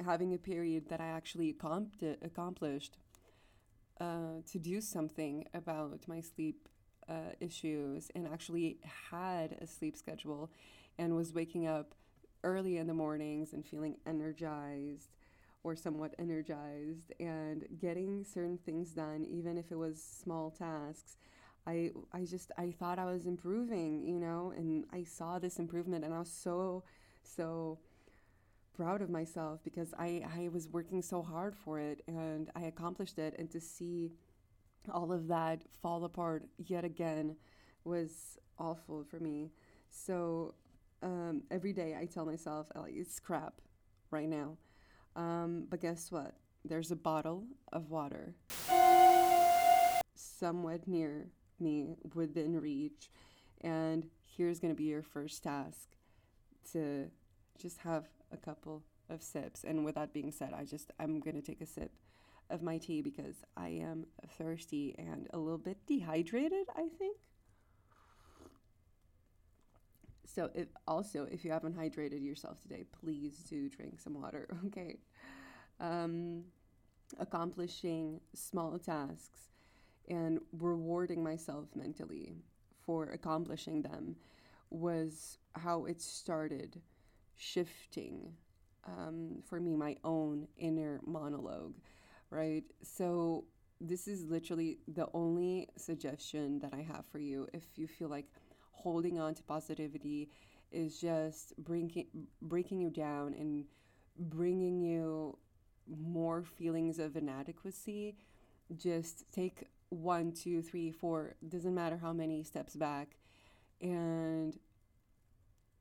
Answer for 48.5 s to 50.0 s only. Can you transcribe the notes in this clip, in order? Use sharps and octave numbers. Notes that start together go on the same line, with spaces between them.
F4 F#5
F5 F#5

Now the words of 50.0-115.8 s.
somewhat near me within reach. And here's going to be your first task to just have a couple of sips. And with that being said, I just, I'm going to take a sip of my tea because I am thirsty and a little bit dehydrated, I think. So, if, also, if you haven't hydrated yourself today, please do drink some water, okay? Um, accomplishing small tasks and rewarding myself mentally for accomplishing them was how it started shifting um, for me my own inner monologue, right? So this is literally the only suggestion that I have for you. If you feel like holding on to positivity is just breaking breaking you down and bringing you more feelings of inadequacy, just take one, two, three, four, doesn't matter how many steps back, and